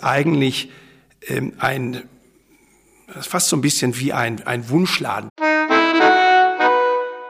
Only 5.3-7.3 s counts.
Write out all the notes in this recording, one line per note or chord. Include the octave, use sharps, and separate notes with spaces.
D#4
A3 C4 E4
E4
A3 D#4 F#4
D#4 F#4 B4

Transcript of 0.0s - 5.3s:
eigentlich ähm, ein fast so ein bisschen wie ein, ein Wunschladen,